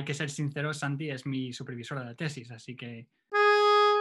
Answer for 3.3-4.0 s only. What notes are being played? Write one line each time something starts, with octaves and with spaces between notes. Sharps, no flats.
G#4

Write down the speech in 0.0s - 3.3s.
que ser sincero, Santi es mi supervisora de tesis, así que